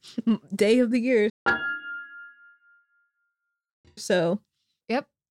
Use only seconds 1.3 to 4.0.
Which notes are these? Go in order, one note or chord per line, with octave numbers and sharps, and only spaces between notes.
F6 G#6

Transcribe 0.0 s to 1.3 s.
day of the year.